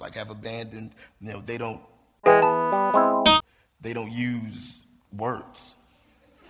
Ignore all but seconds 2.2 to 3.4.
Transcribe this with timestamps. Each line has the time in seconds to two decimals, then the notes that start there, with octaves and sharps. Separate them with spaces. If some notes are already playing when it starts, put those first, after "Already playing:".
2.26 E3 G#3 G#4 B4 G5
2.42 B3 A5
2.72 G3
2.94 G#3 C4 E4
3.26 D#4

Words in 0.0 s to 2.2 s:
Like have abandoned, you know, they don't